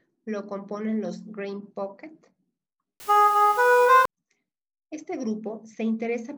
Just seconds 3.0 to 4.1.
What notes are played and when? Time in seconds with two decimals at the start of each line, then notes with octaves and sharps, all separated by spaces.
3.08 G#4
3.34 G#4
3.57 B4
3.88 C5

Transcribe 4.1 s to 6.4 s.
Este grupo se interesa